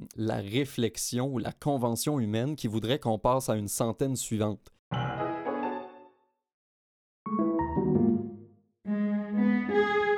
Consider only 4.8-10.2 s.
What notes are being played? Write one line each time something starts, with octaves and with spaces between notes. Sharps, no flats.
F#1 C2 G5 G#5 E6 F#7
E4 G#4 B4 D#5
B3 D4 G#4 A4 B4 C#5
F#4 C#5 A5
G#3 A3 C#6
E4 B4
D#2 A#5
D#3 G3 B3 F#4
G#2 G#3 A#3 F4
G#3
B3
G#4